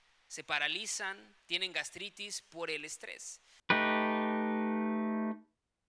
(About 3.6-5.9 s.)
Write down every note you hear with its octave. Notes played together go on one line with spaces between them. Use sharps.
A3 D#4 G4 B4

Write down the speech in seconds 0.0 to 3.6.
se paralizan, tienen gastritis por el estrés.